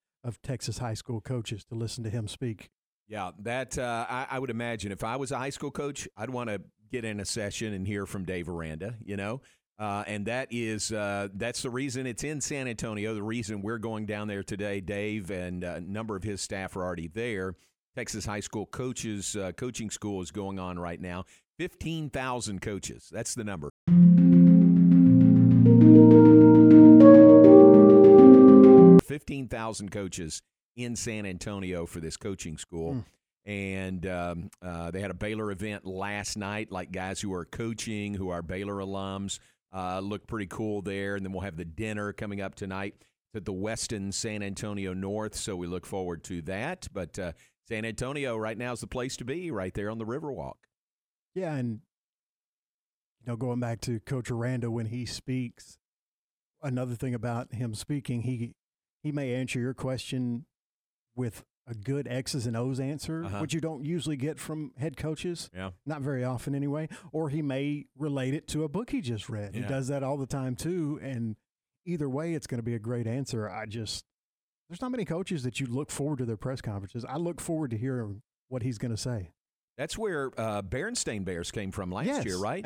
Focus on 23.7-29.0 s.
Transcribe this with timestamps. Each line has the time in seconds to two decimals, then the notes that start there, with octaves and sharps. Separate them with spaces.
23.88 F3
24.03 G#3
24.18 C4
24.33 F3
24.47 G#3
24.61 F3
24.76 F3
24.92 C4
25.06 A#2
25.21 G#3
25.36 A#2
25.51 A#2
25.66 A#4
25.81 D#4
25.95 A#4
26.11 A#4
26.25 D#4
26.41 A#3
26.55 D#4
26.71 D#4
26.85 A#3
27.00 C#5
27.14 D#4
27.29 A#4
27.44 G4
27.60 G#3
27.74 G#3
27.90 G4
28.04 G4
28.18 C4
28.34 C4
28.48 G#3
28.64 G4
28.78 F3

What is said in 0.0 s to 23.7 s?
of Texas high school coaches to listen to him speak. Yeah, that uh, I, I would imagine if I was a high school coach, I'd want to get in a session and hear from Dave Aranda. You know, uh, and that is uh, that's the reason it's in San Antonio. The reason we're going down there today. Dave and a number of his staff are already there. Texas high school coaches uh, coaching school is going on right now. Fifteen thousand coaches. That's the number.